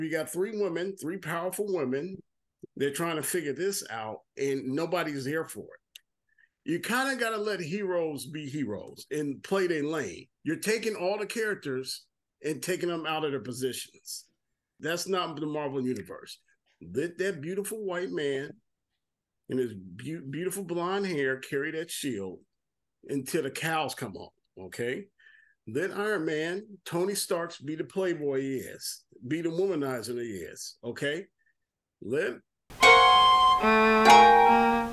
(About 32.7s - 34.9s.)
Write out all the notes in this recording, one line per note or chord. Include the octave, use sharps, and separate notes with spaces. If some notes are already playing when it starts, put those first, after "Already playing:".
A#4 C5 F5 F#5 G#5 C6 C#6
A3
F#4 A#4 F5 G5 G#5
A#3